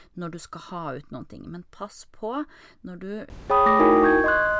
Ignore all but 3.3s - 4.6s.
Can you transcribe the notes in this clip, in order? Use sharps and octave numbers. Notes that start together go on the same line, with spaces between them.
G#4 C#5 G5 B5 D#6
A3 D6 D#6 A#6
D#4 E4 F#4 A#4 G5 G#5
C#6 G6 G#6
D#5 C6 F#6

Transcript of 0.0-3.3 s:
når du skal ha ut noen ting. Men pass på når du